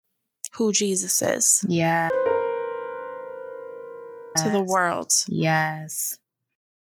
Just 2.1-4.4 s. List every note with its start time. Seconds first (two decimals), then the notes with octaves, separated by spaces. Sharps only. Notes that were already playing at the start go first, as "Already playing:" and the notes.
Already playing: B4 C5
2.26 A#4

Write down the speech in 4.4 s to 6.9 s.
to the world. Yes.